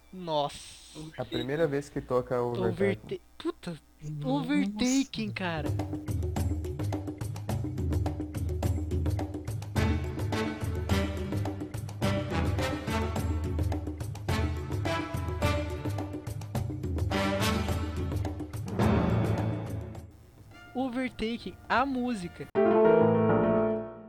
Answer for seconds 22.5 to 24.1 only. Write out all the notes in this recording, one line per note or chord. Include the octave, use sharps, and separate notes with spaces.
A3 G4
F4
A3 A4
E3 A#4
A2
A3
A#1
A3